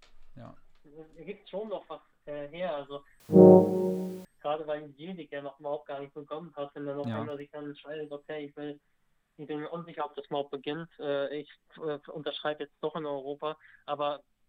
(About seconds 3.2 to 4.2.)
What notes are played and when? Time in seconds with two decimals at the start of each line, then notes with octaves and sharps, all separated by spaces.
3.31 G#2 D#3 F#3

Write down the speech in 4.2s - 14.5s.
gerade weil Jelik ja noch überhaupt gar nicht bekommen hat, wenn dann noch ja. einer sich dann entscheidet, okay, ich will, ich bin mir unsicher, ob das überhaupt beginnt. Äh, ich äh, unterschreibe jetzt doch in Europa, aber